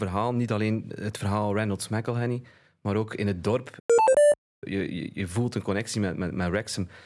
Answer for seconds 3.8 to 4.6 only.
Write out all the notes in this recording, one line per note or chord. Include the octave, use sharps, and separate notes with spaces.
A#4
A5
C5
D5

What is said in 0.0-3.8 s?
verhaal. Niet alleen het verhaal Reynolds McElhenney, maar ook in het dorp.